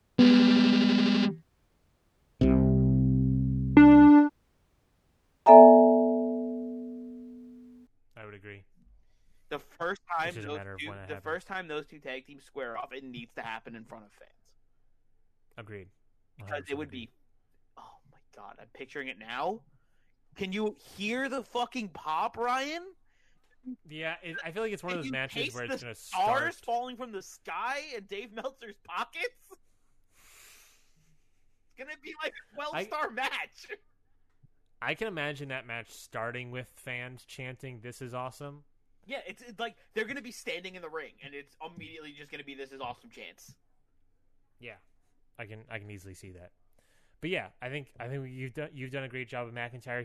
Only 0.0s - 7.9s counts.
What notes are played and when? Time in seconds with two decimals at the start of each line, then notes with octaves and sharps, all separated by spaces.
0.19 G3 G#3 B3
2.41 C2 C3
3.77 D4
5.46 B3 A4 D5 E5 G#5 A#5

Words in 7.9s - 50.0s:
I would agree. The first time It's just a those two, the happens. first time those two tag teams square off, it needs to happen in front of fans Agreed. because 100% it would be. Oh my god, I'm picturing it now. Can you hear the fucking pop, Ryan? Yeah, it, I feel like it's one of those matches where it's going to stars start. falling from the sky in Dave Meltzer's pockets. It's gonna be like a twelve I- star match. I can imagine that match starting with fans chanting "This is awesome." Yeah, it's, it's like they're gonna be standing in the ring, and it's immediately just gonna be this is awesome chance. Yeah, I can I can easily see that. But yeah, I think I think you've done you've done a great job with McIntyre